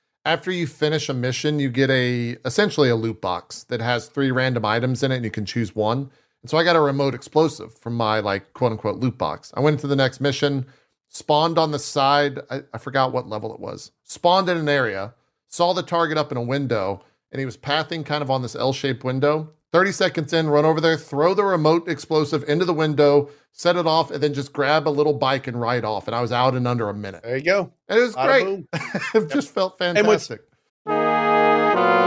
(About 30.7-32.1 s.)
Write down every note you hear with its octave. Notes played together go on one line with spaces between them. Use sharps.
D#3 A#3 D#4 G#4
A#2 F#3 B3 F4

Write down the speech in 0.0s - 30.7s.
after you finish a mission, you get a essentially a loot box that has three random items in it, and you can choose one. And so I got a remote explosive from my like quote unquote loot box. I went into the next mission, spawned on the side. I, I forgot what level it was. Spawned in an area, saw the target up in a window, and he was pathing kind of on this L shaped window. 30 seconds in, run over there, throw the remote explosive into the window, set it off, and then just grab a little bike and ride off. And I was out in under a minute. there you go. And it was great. it just felt fantastic.